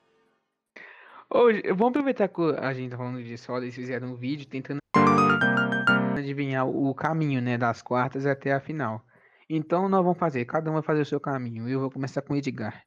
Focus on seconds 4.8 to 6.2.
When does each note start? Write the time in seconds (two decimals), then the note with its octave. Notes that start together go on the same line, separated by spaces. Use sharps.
4.94 G2 D3 G3 A#3 C6
5.07 D6
5.18 D#6
5.30 F6
5.41 C3 G3 A#3 G6
5.57 F6
5.72 G6
5.87 C3 G3 A#3 F6